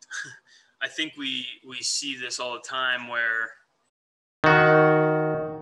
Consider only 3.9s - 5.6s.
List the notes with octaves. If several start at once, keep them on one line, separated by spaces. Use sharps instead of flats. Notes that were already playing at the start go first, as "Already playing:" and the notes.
D#3 F#4